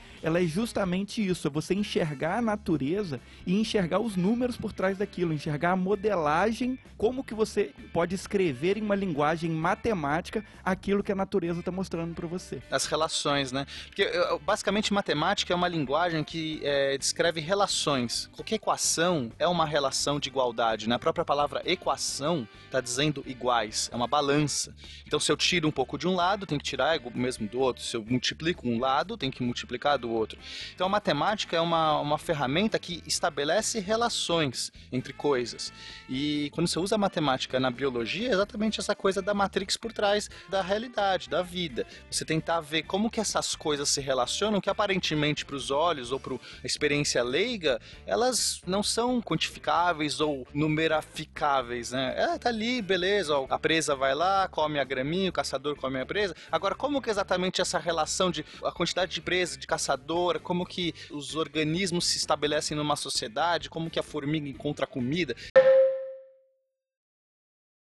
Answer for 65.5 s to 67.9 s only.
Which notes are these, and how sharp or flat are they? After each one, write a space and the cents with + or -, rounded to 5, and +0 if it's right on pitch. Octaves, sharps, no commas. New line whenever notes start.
C5 +25